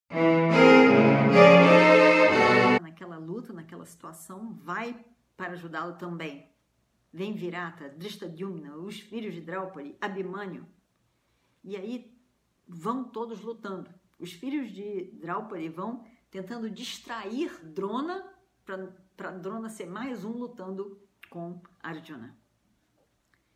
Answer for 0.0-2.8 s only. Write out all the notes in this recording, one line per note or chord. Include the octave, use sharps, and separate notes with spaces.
E3
C4 G#4 A#4
A2 C#3 G#3
F3 C#4 G#4 A#4 D5
D#4 A4 C5
G2 B2 F#4 A4